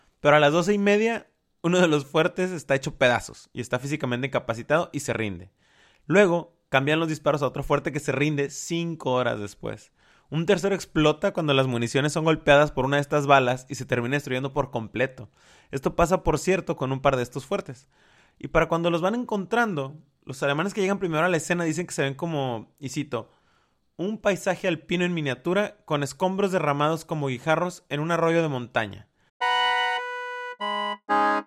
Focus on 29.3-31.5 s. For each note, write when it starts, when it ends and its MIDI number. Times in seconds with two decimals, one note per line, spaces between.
29.41 29.97 71
29.41 29.97 78
29.41 29.97 82
29.41 29.97 83
29.97 30.52 71
30.60 30.93 56
30.60 30.93 83
31.09 31.38 56
31.09 31.38 61
31.09 31.38 63
31.09 31.38 68